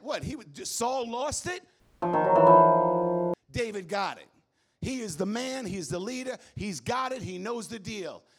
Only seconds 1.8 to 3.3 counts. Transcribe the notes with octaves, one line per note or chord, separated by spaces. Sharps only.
F3
D#3
F#3
E3
F3